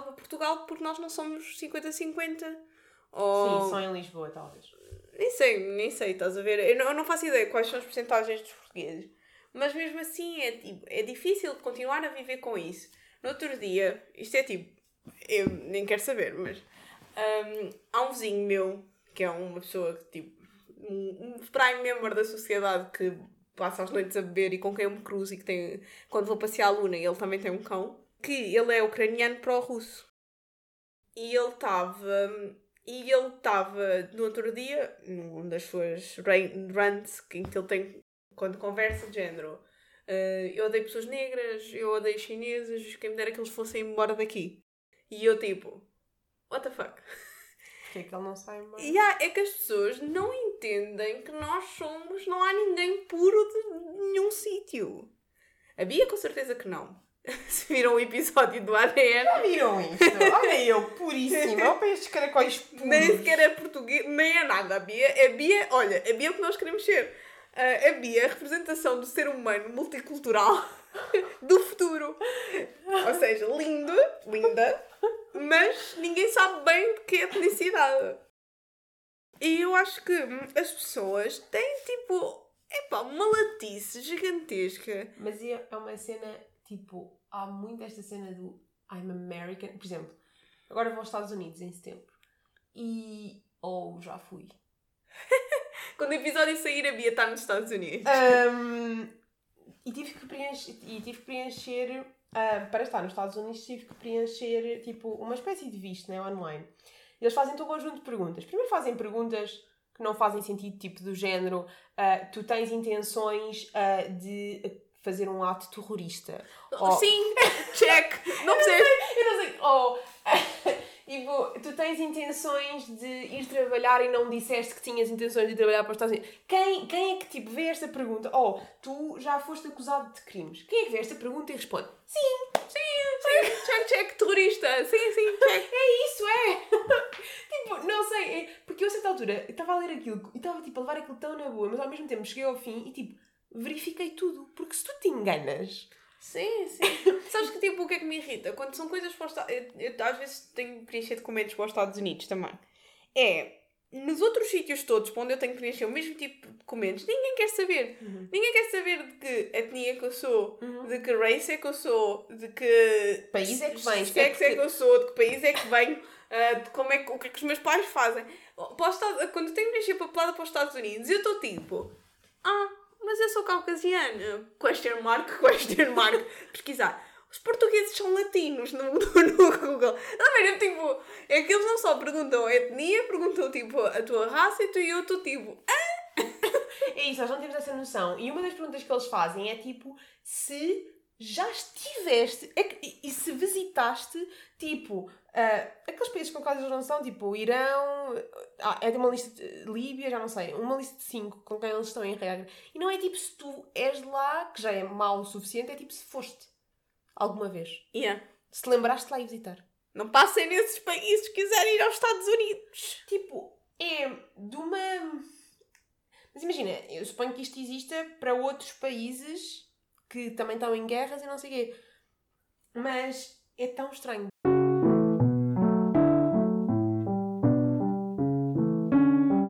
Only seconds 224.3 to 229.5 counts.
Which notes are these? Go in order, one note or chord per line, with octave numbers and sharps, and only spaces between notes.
C#3 F#4
E3 A3
B2
F#3
A3
D3 E4
F#3 A3
A2
G3
B2 D4
G3
C#3
E3 A3
D3 C#4
G3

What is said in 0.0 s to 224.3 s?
para Portugal porque nós não somos 50-50. Ou... Sim, só em Lisboa, talvez. Nem sei, nem sei, estás a ver? Eu não, eu não faço ideia quais são as porcentagens dos portugueses. Mas mesmo assim é, tipo, é difícil continuar a viver com isso. No outro dia, isto é tipo, eu nem quero saber, mas hum, há um vizinho meu, que é uma pessoa que tipo, um, um prime member da sociedade que passa as noites a beber e com quem eu me cruzo e que tem, quando vou passear a Luna, ele também tem um cão, que ele é ucraniano pró-russo. E ele estava. E ele estava no outro dia, numa das suas que- em que ele tem quando conversa de género. eh, eu odeio pessoas negras, eu odeio chineses, quem me dera que eles fossem embora daqui. E eu tipo, what the fuck? Porque é que ele não sai mais? E há, é que as pessoas não entendem que nós somos, não há ninguém puro de nenhum sítio. A Bia com certeza que não. Se viram o episódio do ADN, Viram isto? Olha eu, puríssima. Olha para estes caracóis puros. nem sequer é português, nem é nada. A Bia, a Bia, olha, a Bia é o que nós queremos ser. Ah, a Bia é a representação do ser humano multicultural do futuro. Ou seja, lindo, linda, mas ninguém sabe bem de que etnicidade. E eu acho que hum, as pessoas têm tipo, epá, uma latice gigantesca. Mas é é uma cena, tipo, há muito esta cena do I'm American. Por exemplo, agora vou aos Estados Unidos em setembro. E. Ou já fui. Quando o episódio sair, a Bia está nos Estados Unidos. Ahm, e tive que preencher. E tive que preencher ah, para estar nos Estados Unidos, tive que preencher tipo uma espécie de visto né, online. E eles fazem todo um conjunto de perguntas. Primeiro fazem perguntas que não fazem sentido, tipo do género: ah, tu tens intenções ah, de fazer um ato terrorista? Ou- Sim, check. Não percebes? Eu não sei. Ou. Tipo, tu tens intenções de ir trabalhar e não disseste que tinhas intenções de ir trabalhar para os Estados Unidos. Quem, quem é que tipo, vê esta pergunta? Oh, tu já foste acusado de crimes. Quem é que vê esta pergunta e responde? Sim, sim, sim, check, check, terrorista. Sim, sim, check. É isso, é. tipo, não sei. É, porque eu a certa altura estava a ler aquilo e estava tipo, a levar aquilo tão na boa, mas ao mesmo tempo cheguei ao fim e tipo, verifiquei tudo. Porque se tu te enganas Sim, sim. Sabes que tipo, o que é que me irrita? Quando são coisas para os Estados eu, eu, às vezes tenho que preencher documentos para os Estados Unidos também. É, nos outros sítios todos para onde eu tenho que preencher o mesmo tipo de documentos, ninguém quer saber. Uhum. Ninguém quer saber de que etnia que eu sou, uhum. de que race é que eu sou, de que país é que vem, sexo é, é que eu sou, de que país é que venho, uh, de como é que, o que é que os meus pais fazem. Para quando eu tenho que preencher papelada para os Estados Unidos, eu estou tipo, ah, mas eu sou caucasiana. Question mark, question mark. Pesquisar. Os portugueses são latinos no, no, no Google. Não, é tipo, é que eles não só perguntam a etnia, perguntam tipo a tua raça e tu e eu estou tipo. Ah? É isso, nós não temos essa noção. E uma das perguntas que eles fazem é tipo se já estiveste é que, e, se visitaste tipo uh, aqueles países com quais eles não são, tipo o Irão, uh, é de uma lista de Líbia, já não sei, uma lista de cinco com quem eles estão em regra. E não é tipo se tu és lá, que já é mau o suficiente, é tipo se foste alguma vez. Yeah. Se lembraste lá ir visitar. Não passem nesses países se quiserem ir aos Estados Unidos. Tipo, é de uma. Mas imagina, eu suponho que isto exista para outros países que também estão em guerras e não sei o quê. Mas é tão estranho